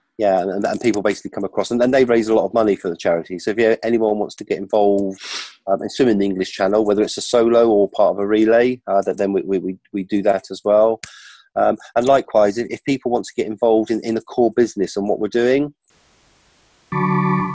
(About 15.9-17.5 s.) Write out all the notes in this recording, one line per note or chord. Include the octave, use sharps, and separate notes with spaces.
D3 F#3 A5 B5 C#6 D6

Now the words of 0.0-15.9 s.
yeah, and, and, people basically come across, and, and they raise a lot of money for the charity. So if anyone wants to get involved um, in swimming the English Channel, whether it's a solo or part of a relay, uh, that then we, we, we do that as well. Um, and likewise, if, if, people want to get involved in, in the core business and what we're doing,